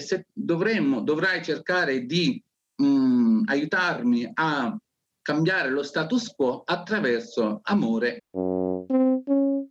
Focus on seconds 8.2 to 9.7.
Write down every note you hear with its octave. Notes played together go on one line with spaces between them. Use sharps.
F#2
C4
C#4